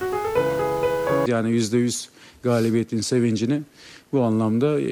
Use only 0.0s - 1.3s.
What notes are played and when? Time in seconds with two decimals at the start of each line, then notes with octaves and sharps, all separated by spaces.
0.01 F#4
0.12 G#4
0.24 A4
0.35 C#2 C#3 E3 B4
0.59 G#4
0.83 B4
1.07 C#3 E3 C#5